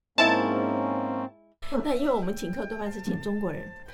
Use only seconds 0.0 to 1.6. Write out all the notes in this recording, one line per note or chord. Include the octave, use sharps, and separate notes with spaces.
G#2 G#3 A#3 C4 C#4 E4 A5